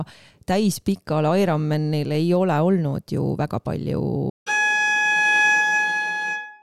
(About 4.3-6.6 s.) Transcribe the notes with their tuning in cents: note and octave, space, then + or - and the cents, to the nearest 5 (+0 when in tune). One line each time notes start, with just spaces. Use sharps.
G#5 +25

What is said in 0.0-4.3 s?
täispikal Ironmanil ei ole olnud ju väga palju